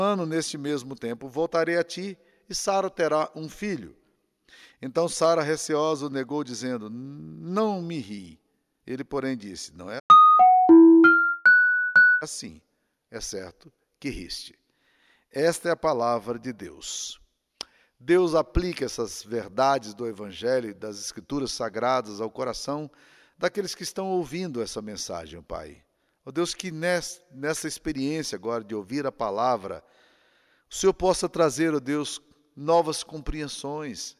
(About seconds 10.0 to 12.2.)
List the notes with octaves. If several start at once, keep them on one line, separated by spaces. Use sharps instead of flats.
D#6
F#5
E4
F6
F#6
F#6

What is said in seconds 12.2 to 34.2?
assim é certo que riste. Esta é a palavra de Deus. Deus aplica essas verdades do Evangelho e das Escrituras Sagradas ao coração daqueles que estão ouvindo essa mensagem, Pai. Ó Deus, que nessa experiência agora de ouvir a palavra, o Senhor possa trazer, ó Deus, novas compreensões,